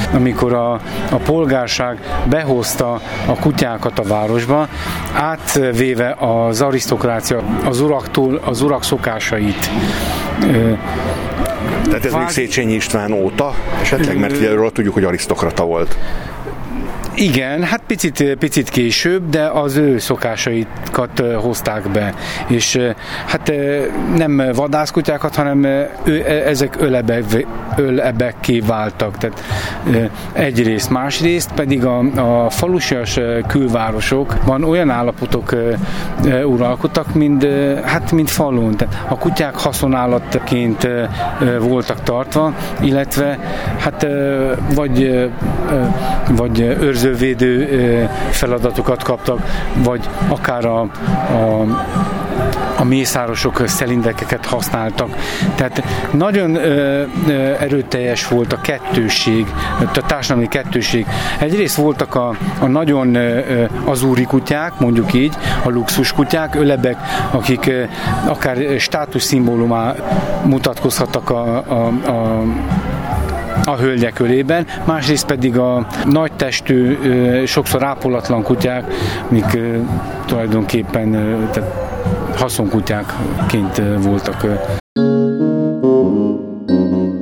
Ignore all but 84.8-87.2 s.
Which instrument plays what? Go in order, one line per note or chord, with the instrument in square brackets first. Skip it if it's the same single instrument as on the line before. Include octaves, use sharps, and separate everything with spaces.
[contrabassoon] C#3 [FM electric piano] A#3 C#4
[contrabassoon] D#3
C3
F#2
G#2
[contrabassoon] F#2 [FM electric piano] C4 D#4
[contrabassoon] F#2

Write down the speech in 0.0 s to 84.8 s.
amikor a, a polgárság behozta a kutyákat a városba, átvéve az arisztokrácia az uraktól az urak szokásait. Tehát ez Vágy... még Széchenyi István óta esetleg, mert ugye tudjuk, hogy arisztokrata volt. Igen, hát picit, picit később, de az ő szokásaikat hozták be. És hát nem vadászkutyákat, hanem ő, e, ezek ölebek, ölebekké váltak. Tehát egyrészt, másrészt pedig a, a falusias külvárosokban olyan állapotok uralkodtak, mint, hát, mint falun. Tehát a kutyák haszonállatként voltak tartva, illetve hát vagy, vagy őrző védő feladatokat kaptak, vagy akár a, a a mészárosok szelindekeket használtak. Tehát nagyon ö, ö, erőteljes volt a kettőség, a társadalmi kettőség. Egyrészt voltak a, a nagyon ö, azúri kutyák, mondjuk így, a luxus kutyák, ölebek, akik ö, akár státusz szimbólumá mutatkozhattak a, a, a a hölgyek ölében, másrészt pedig a nagy testű, sokszor ápolatlan kutyák, mik tulajdonképpen tehát haszonkutyákként voltak